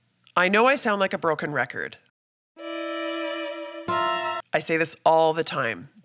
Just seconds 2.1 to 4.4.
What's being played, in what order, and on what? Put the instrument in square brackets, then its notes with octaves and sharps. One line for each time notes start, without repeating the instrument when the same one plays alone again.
[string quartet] E4 D5 D#5
[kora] F4 [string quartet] E5 A5 A#5